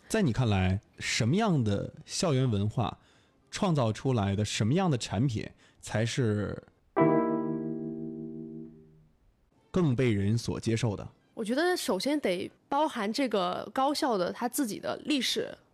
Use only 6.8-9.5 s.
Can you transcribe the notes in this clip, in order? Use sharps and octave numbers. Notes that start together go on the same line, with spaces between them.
D#3 A#3 E4 G4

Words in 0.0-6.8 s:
在你看来，什么样的校园文化创造出来的什么样的产品才是